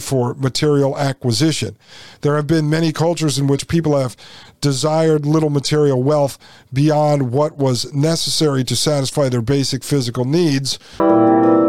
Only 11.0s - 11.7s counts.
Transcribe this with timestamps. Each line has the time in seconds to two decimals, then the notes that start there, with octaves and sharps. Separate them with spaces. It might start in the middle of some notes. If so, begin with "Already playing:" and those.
Already playing: E3 G3 E4
11.09 A#2
11.27 C3
11.43 E3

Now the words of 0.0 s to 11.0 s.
for material acquisition. There have been many cultures in which people have desired little material wealth beyond what was necessary to satisfy their basic physical needs.